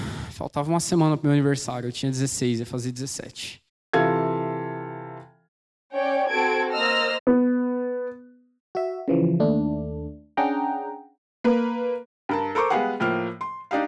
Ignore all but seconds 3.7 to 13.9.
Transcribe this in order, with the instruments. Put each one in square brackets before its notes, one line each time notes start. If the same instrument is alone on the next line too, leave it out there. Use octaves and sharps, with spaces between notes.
[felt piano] C3 E3 F4 A4 F5 G#6
[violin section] C#4 C#5 D5 G5
C4 F#4 A4 A5 G#6 D7
A#3 C5 D#5 E6 F6 A#6
[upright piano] B3
[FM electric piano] F#4 E5
C#3 E3 F3
D#2 A3 D4
C#4 D4 G#4 F#5 G5 A#5
[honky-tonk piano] A#3 B4
[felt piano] G2 A#4 A5
A4 A#4 C5 C#6 D6
G3 G#3 B3 G#4 F5 F#5
A2 F3 A#3 F6
C6
D4 D#4 G4 F5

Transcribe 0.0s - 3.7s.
Faltava uma semana para o meu aniversário, eu tinha 16, ia fazer 17.